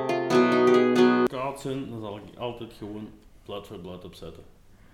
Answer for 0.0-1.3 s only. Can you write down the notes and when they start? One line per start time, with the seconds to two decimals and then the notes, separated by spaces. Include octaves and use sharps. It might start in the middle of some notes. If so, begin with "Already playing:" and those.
Already playing: C3 A3 G#4
0.09 F4
0.30 B2 F#3 B3 E4
0.52 D#4
0.67 G4
0.74 G#4
0.96 B2 F#3 B3 G#4